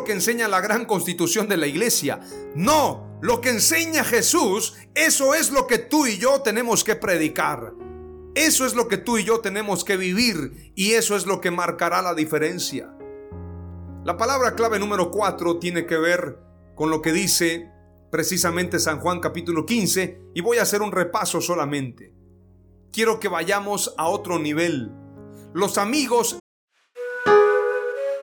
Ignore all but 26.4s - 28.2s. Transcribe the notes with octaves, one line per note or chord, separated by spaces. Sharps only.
B4
G#4 D5
C#5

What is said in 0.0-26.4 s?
que enseña la gran constitución de la iglesia. No, lo que enseña Jesús, eso es lo que tú y yo tenemos que predicar. Eso es lo que tú y yo tenemos que vivir y eso es lo que marcará la diferencia. La palabra clave número 4 tiene que ver con lo que dice precisamente San Juan capítulo 15 y voy a hacer un repaso solamente quiero que vayamos a otro nivel. Los amigos